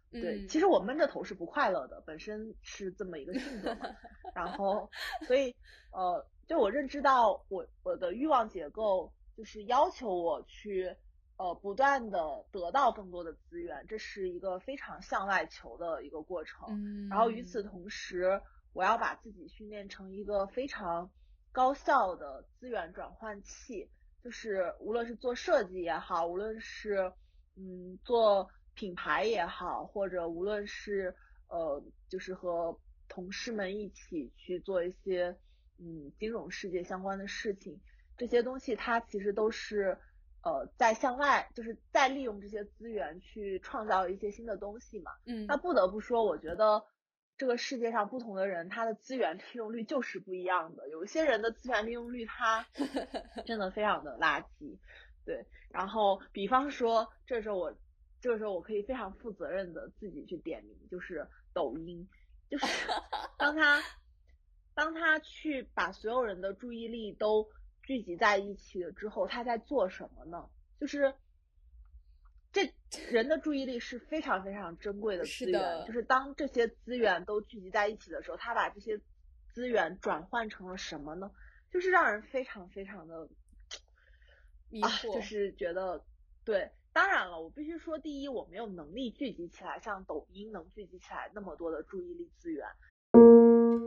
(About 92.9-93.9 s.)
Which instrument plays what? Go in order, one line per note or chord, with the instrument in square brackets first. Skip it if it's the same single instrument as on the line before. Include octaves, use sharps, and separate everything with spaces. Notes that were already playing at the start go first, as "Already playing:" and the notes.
[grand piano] A#3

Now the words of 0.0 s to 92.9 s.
对，其实我闷着头是不快乐的，本身是这么一个性格嘛。然后，所以呃，就我认知到我我的欲望结构就是要求我去呃不断的得到更多的资源，这是一个非常向外求的一个过程。嗯。然后与此同时，我要把自己训练成一个非常高效的资源转换器，就是无论是做设计也好，无论是嗯做。品牌也好，或者无论是呃，就是和同事们一起去做一些嗯金融世界相关的事情，这些东西它其实都是呃在向外，就是在利用这些资源去创造一些新的东西嘛。嗯。那不得不说，我觉得这个世界上不同的人，他的资源利用率就是不一样的。有一些人的资源利用率，他真的非常的垃圾。对。然后，比方说，这时候我。这个时候我可以非常负责任的自己去点名，就是抖音，就是当他当他去把所有人的注意力都聚集在一起了之后，他在做什么呢？就是这人的注意力是非常非常珍贵的资源，就是当这些资源都聚集在一起的时候，他把这些资源转换成了什么呢？就是让人非常非常的迷惑，就是觉得对。当然了，我必须说，第一，我没有能力聚集起来像抖音能聚集起来那么多的注意力资源。